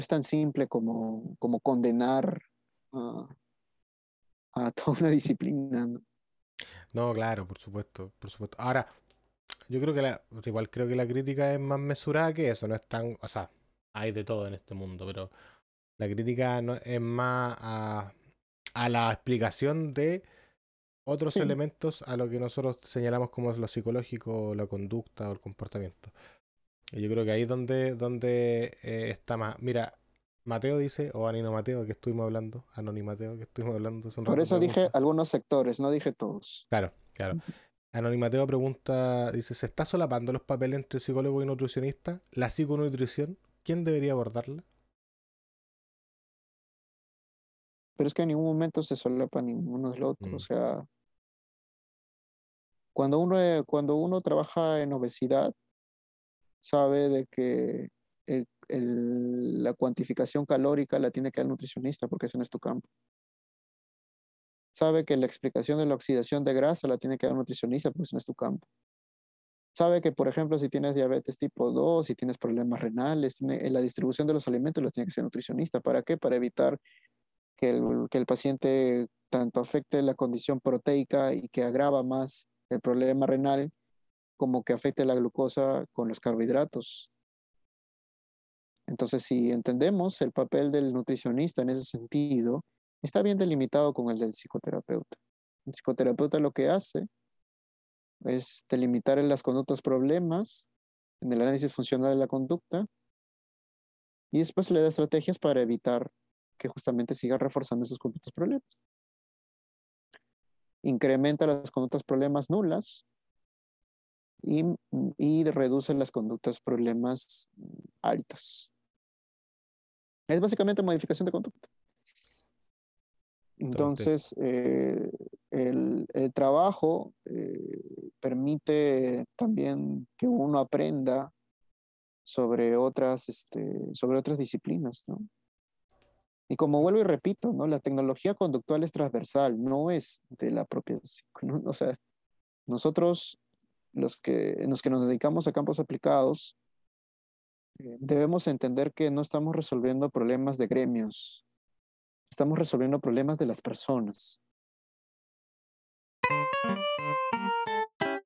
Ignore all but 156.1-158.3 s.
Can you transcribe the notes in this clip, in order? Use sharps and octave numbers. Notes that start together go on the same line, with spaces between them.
B4
D3 C5
C#5
G3 A#3
D5
D3 C5
G3 A#3 A#4
G#3 A4
C#4 E4 G4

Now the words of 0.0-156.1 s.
es tan simple como, como condenar a, a toda una disciplina, ¿no? No, claro, por supuesto, por supuesto. Ahora, yo creo que la, igual creo que la crítica es más mesurada que eso, no es tan, o sea, hay de todo en este mundo, pero la crítica no, es más a, a la explicación de otros elementos a lo que nosotros señalamos como lo psicológico, la conducta o el comportamiento. Yo creo que ahí es donde, donde eh, está más. Mira, Mateo dice, o Anino Mateo, que estuvimos hablando, Anoni Mateo, que estuvimos hablando hace un rato. Por eso dije algunos sectores, no dije todos. Claro, claro. Anoni Mateo pregunta, dice, ¿se está solapando los papeles entre psicólogo y nutricionista? ¿La psiconutrición? ¿Quién debería abordarla? Pero es que en ningún momento se solapa ninguno del otro. O mm. sea, cuando uno, cuando uno trabaja en obesidad, sabe de que la cuantificación calórica la tiene que dar el nutricionista porque ese no es tu campo. Sabe que la explicación de la oxidación de grasa la tiene que dar el nutricionista porque ese no es tu campo. Sabe que, por ejemplo, si tienes diabetes tipo 2, si tienes problemas renales, tiene, la distribución de los alimentos la tiene que ser nutricionista. ¿Para qué? Para evitar que el, que el paciente tanto afecte la condición proteica y que agrava más el problema renal, como que afecte la glucosa con los carbohidratos. Entonces, si entendemos el papel del nutricionista en ese sentido, está bien delimitado con el del psicoterapeuta. El psicoterapeuta lo que hace es delimitar en las conductas problemas, en el análisis funcional de la conducta, y después le da estrategias para evitar que justamente siga reforzando esos conductas problemas. Incrementa las conductas problemas nulas y, y reduce las conductas problemas altas. Es básicamente modificación de conducta. Entonces, eh, el, trabajo eh, permite también que uno aprenda sobre otras, este, sobre otras disciplinas, ¿no? Y como vuelvo y repito, ¿no? La tecnología conductual es transversal, no es de la propia... O sea, nosotros, los que, los que nos dedicamos a campos aplicados, eh, debemos entender que no estamos resolviendo problemas de gremios, estamos resolviendo problemas de las personas.